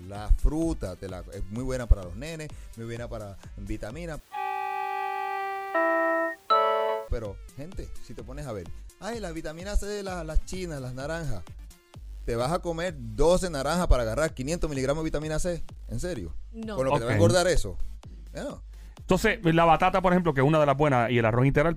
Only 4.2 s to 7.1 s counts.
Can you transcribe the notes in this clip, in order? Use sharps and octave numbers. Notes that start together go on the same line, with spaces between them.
G4 G#5
E4 A#6
A3 C#5 D5 B5 E6